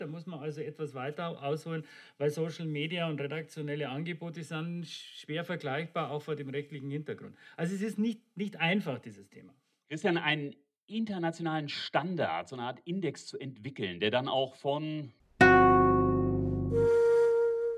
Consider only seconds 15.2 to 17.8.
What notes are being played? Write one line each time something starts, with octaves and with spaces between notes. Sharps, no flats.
G1 F3 C4 F#4
A#4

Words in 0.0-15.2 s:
Da muss man also etwas weiter ausholen, weil Social Media und redaktionelle Angebote sind schwer vergleichbar, auch vor dem rechtlichen Hintergrund. Also es ist nicht, nicht einfach, dieses Thema. Christian, einen internationalen Standard, so eine Art Index zu entwickeln, der dann auch von